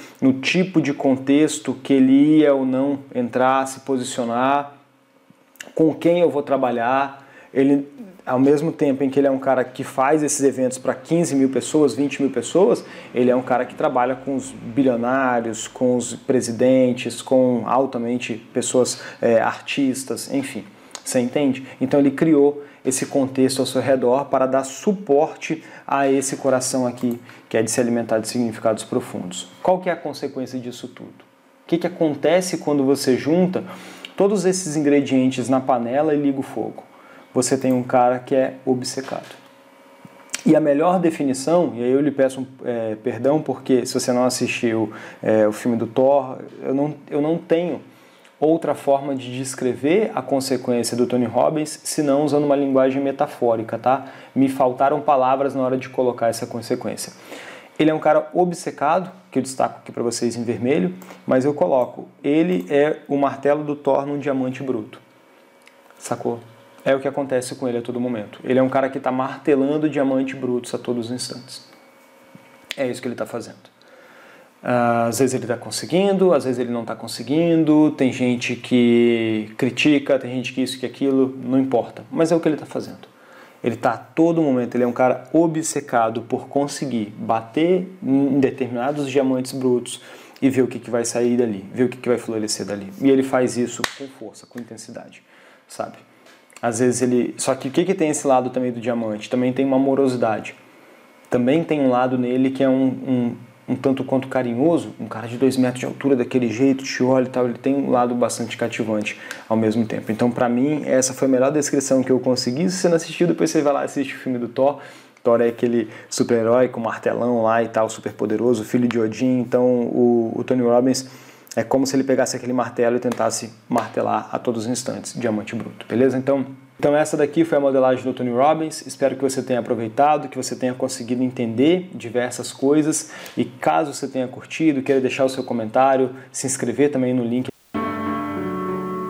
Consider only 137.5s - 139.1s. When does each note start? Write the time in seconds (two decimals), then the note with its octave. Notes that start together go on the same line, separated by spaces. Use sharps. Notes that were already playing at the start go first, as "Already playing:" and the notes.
137.74 G2 A3
138.06 G2
138.37 F#3
138.68 F#3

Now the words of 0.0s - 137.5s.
no tipo de contexto que ele ia ou não entrar, se posicionar, com quem eu vou trabalhar. Ele ao mesmo tempo em que ele é um cara que faz esses eventos para 15 mil pessoas, 20 mil pessoas, ele é um cara que trabalha com os bilionários, com os presidentes, com altamente pessoas é, artistas, enfim. Você entende? Então ele criou esse contexto ao seu redor para dar suporte a esse coração aqui, que é de se alimentar de significados profundos. Qual que é a consequência disso tudo? O que, que acontece quando você junta todos esses ingredientes na panela e liga o fogo? você tem um cara que é obcecado. E a melhor definição, e aí eu lhe peço é, perdão porque se você não assistiu é, o filme do Thor, eu não, eu não tenho outra forma de descrever a consequência do Tony Robbins senão usando uma linguagem metafórica, tá? Me faltaram palavras na hora de colocar essa consequência. Ele é um cara obcecado, que eu destaco aqui para vocês em vermelho, mas eu coloco, ele é o martelo do Thor num diamante bruto. Sacou? é o que acontece com ele a todo momento. Ele é um cara que está martelando diamante brutos a todos os instantes. É isso que ele está fazendo. Às vezes ele está conseguindo, às vezes ele não está conseguindo. Tem gente que critica, tem gente que isso, que aquilo, não importa. Mas é o que ele está fazendo. Ele está a todo momento, ele é um cara obcecado por conseguir bater em determinados diamantes brutos e ver o que, que vai sair dali, ver o que, que vai florescer dali. E ele faz isso com força, com intensidade, sabe? Às vezes ele. Só que o que, que tem esse lado também do diamante? Também tem uma amorosidade. Também tem um lado nele que é um, um, um tanto quanto carinhoso. Um cara de dois metros de altura, daquele jeito, te olha e tal. Ele tem um lado bastante cativante ao mesmo tempo. Então, para mim, essa foi a melhor descrição que eu consegui. Se você não assistiu, depois você vai lá e assiste o filme do Thor. Thor é aquele super-herói com martelão lá e tal, super poderoso, filho de Odin. Então, o, o Tony Robbins é como se ele pegasse aquele martelo e tentasse martelar a todos os instantes, diamante bruto, beleza? Então, então essa daqui foi a modelagem do Tony Robbins. Espero que você tenha aproveitado, que você tenha conseguido entender diversas coisas. E caso você tenha curtido, queira deixar o seu comentário, se inscrever também no link